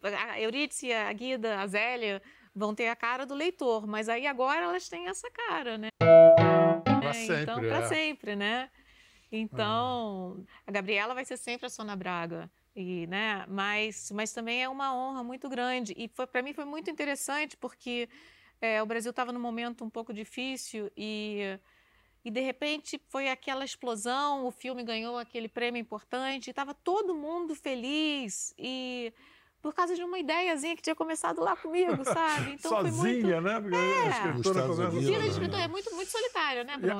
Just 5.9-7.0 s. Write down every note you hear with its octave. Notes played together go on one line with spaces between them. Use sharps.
E3
E3 F#3
C4 C#4